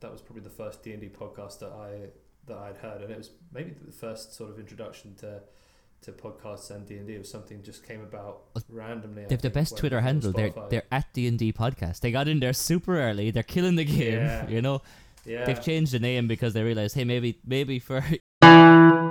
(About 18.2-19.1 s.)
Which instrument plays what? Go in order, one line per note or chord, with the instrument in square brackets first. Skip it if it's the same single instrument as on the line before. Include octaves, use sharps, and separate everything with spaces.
[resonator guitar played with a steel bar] E3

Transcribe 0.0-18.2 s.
That was probably the first D and D podcast that I that I'd heard, and it was maybe the first sort of introduction to to podcasts and D and D. It was something just came about randomly. They have the best Twitter handle. They're they're at D and D podcast. They got in there super early. They're killing the game. Yeah. You know, yeah, they've changed the name because they realized, hey, maybe maybe for